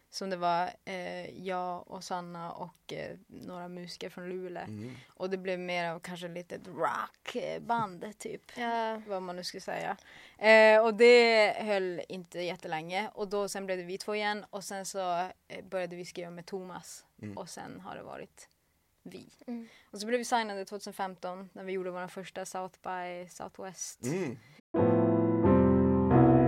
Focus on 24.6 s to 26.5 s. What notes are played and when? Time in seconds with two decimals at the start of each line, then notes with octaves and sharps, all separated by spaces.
24.74 A2 F3 B3 E4
25.43 F2 C3 G3 C4
26.10 C2 B2 B3 E4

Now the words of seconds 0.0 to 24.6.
Som det var eh, jag och Sanna och eh, några musiker från Luleå. Mm. Och det blev mer av kanske lite ett rockband typ. Ja. Vad man nu ska säga. Eh, och det höll inte jättelänge. Och då sen blev det vi två igen. Och sen så eh, började vi skriva med Thomas. Mm. Och sen har det varit vi. Mm. Och så blev vi signade 2015 när vi gjorde vår första South by Southwest mm.